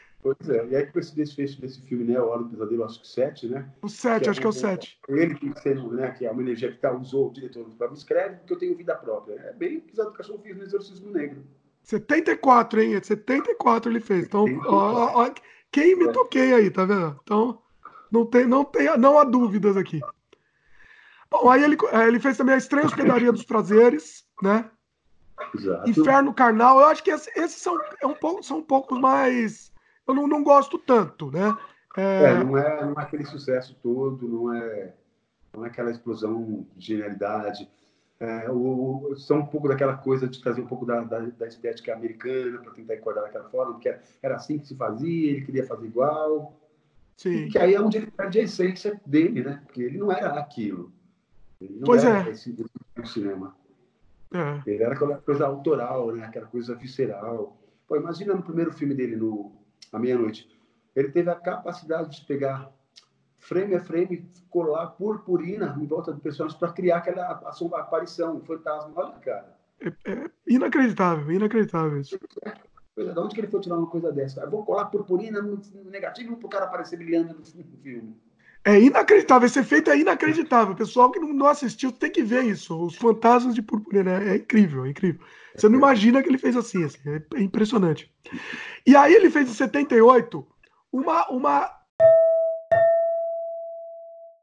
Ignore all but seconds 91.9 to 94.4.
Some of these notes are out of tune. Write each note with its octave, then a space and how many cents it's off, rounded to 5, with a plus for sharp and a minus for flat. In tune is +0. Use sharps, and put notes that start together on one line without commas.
E5 -10
E5 +20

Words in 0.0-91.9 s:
Pois é, e aí com esse desfecho desse filme, né, O Hora do Pesadelo, acho que 7, né? O 7, é acho que é o 7. Ele que sendo, né, que é uma energia que tá, usou o diretor para me escreve, porque eu tenho vida própria. É bem o que o Cachorro fez no Exorcismo Negro. 74, hein? 74 ele fez. Então, ó, ó, quem me é. toquei aí, tá vendo? Então, não, tem, não, tem, não há dúvidas aqui. Bom, aí ele, ele fez também a Estranha Hospedaria dos Prazeres, né? Exato. Inferno Carnal. Eu acho que esses, esses são, é um pouco, são um pouco mais. Eu não, não gosto tanto, né? É... É, não, é, não é aquele sucesso todo, não é, não é aquela explosão de genialidade. É, o, são um pouco daquela coisa de trazer um pouco da, da, da estética americana para tentar enquadrar daquela forma, porque era, assim que se fazia, ele queria fazer igual. Sim. Que aí é onde ele perde a essência dele, né? Porque ele não era aquilo. Ele não pois era é. esse, esse cinema. É. Ele era aquela coisa autoral, né? Aquela coisa visceral. Pô, imagina no primeiro filme dele, no A Meia-Noite. Ele teve a capacidade de pegar frame a frame, colar purpurina em volta do personagem para criar aquela aparição, um fantasma. Olha, cara. É, é inacreditável, inacreditável isso. É. De onde que ele foi tirar uma coisa dessa? Eu vou colar purpurina no, negativo para o cara aparecer brilhando no filme. É inacreditável, esse efeito é inacreditável. O pessoal que não assistiu tem que ver isso. Os fantasmas de purpurina é, incrível, é incrível. Você não imagina que ele fez assim, assim é, impressionante. E aí ele fez em 78 uma, uma